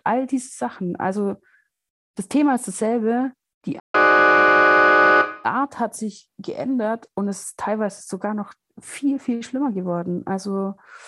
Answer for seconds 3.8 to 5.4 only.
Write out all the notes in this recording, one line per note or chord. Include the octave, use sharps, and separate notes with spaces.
D#4 F#4 G#4 C5 D5 D#5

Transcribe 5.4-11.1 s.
Art hat sich geändert und es ist teilweise sogar noch viel, viel schlimmer geworden. Also